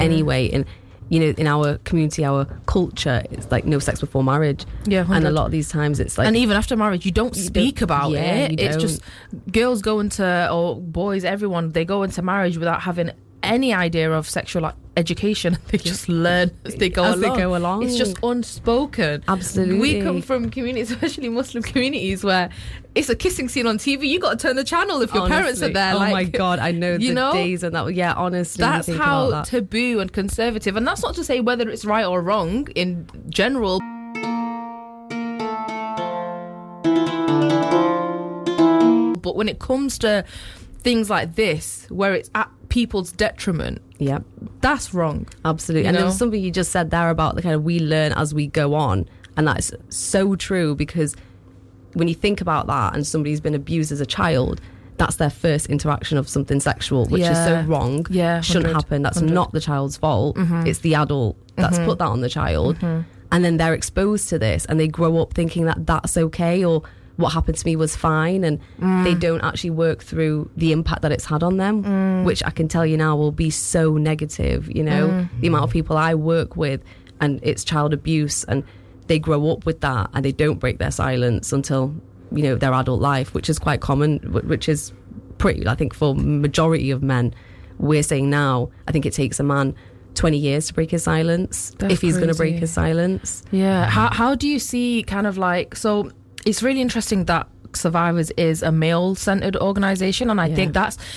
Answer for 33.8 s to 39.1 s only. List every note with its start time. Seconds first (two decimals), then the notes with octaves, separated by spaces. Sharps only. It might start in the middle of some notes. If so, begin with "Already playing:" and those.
Already playing: A#3 A#4
34.15 A4
34.23 A#3 A#4
35.10 A#3 A#4
35.39 A3 A4
35.68 A3 A4
35.97 F3 F4
36.84 E3 E4
36.96 F4
37.06 E3 E4
37.28 D3 D4
37.42 D4
37.50 E3 E4
37.62 E4
37.71 F3 F4
38.46 F4
38.58 E3 E4
38.80 A#3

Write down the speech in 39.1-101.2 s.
but when it comes to things like this where it's at people's detriment yeah, that's wrong absolutely. And there was something you just said there about the kind of we learn as we go on, and that's so true because when you think about that, and somebody's been abused as a child. That's their first interaction of something sexual, which is so wrong. Yeah, shouldn't happen. That's 100. not the child's fault. Mm-hmm. It's the adult that's mm-hmm. put that on the child, mm-hmm. and then they're exposed to this, and they grow up thinking that that's okay, or what happened to me was fine and they mm. don't actually work through the impact that it's had on them mm. which i can tell you now will be so negative you know mm. the amount of people i work with and it's child abuse and they grow up with that and they don't break their silence until you know their adult life which is quite common which is pretty i think for majority of men. We're saying now i think it takes a man 20 years to break his silence That's if he's going to break his silence. Yeah. How how do you see kind of like so it's really interesting that survivors is a male centered organization and i Yeah. think that's